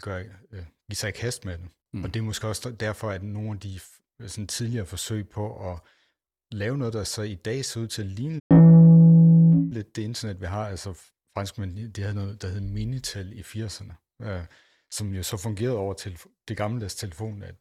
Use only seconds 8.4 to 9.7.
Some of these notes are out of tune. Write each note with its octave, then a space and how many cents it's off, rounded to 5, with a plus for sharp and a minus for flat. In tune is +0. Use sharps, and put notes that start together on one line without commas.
E3 +0 C#4 +0